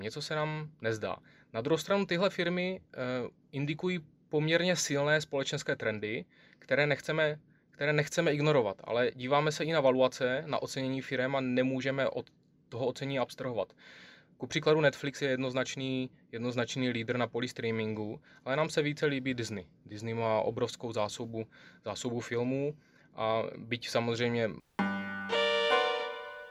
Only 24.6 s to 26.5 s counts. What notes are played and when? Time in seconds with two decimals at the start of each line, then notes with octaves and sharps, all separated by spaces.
24.79 G2
25.29 A#4 D5
25.70 B4 C5 F#5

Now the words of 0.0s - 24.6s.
něco se nám nezdá. Na druhou stranu tyhle firmy indikují poměrně silné společenské trendy, které nechceme, které nechceme ignorovat, ale díváme se i na valuace, na ocenění firm a nemůžeme od toho ocenění abstrahovat. Ku příkladu Netflix je jednoznačný, jednoznačný lídr na poli streamingu, ale nám se více líbí Disney. Disney má obrovskou zásobu, zásobu filmů a byť samozřejmě